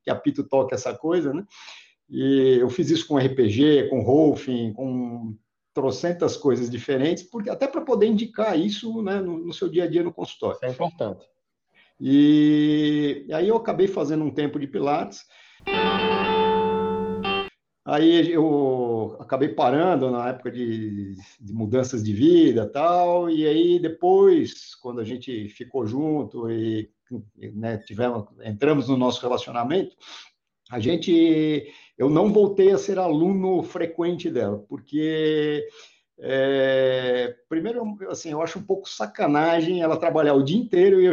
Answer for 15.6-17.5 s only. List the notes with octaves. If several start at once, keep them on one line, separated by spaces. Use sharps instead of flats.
G4
G2 F#3 A4
G4
A4
G4
A4
G4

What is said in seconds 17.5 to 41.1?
Aí eu acabei parando na época de, de, mudanças de vida tal, e aí depois, quando a gente ficou junto e né, tivemos, entramos no nosso relacionamento, a gente, eu não voltei a ser aluno frequente dela, porque é, primeiro, assim, eu acho um pouco sacanagem ela trabalhar o dia inteiro e eu